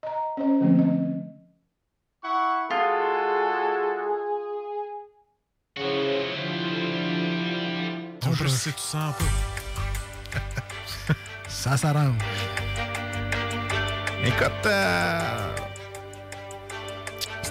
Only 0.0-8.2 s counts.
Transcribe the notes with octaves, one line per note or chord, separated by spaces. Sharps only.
D#5 A#5
C#4 C5 D#5
D3 F3 A3 A#3 C4
D#5
E4 F#5 C#6
G#3 F4 F#4 G#4 A4
C#3 F3 E4 F#4 C5 C#5
D3 F3 G3 E4 F4 C5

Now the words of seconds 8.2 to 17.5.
sont Juste proches. si tu sens pas. Ça s'arrange. Écoute, euh... si